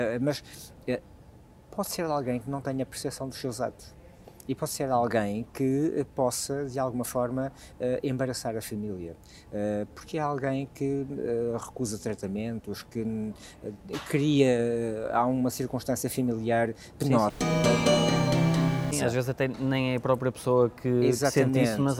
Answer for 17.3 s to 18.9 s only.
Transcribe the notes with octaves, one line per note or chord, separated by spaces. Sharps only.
E3 D#5
A#3 D5
E3 D5
C3
E3
C3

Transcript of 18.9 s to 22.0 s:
Sim, sim, às vezes até nem é a própria pessoa que exatamente, sente isso, mas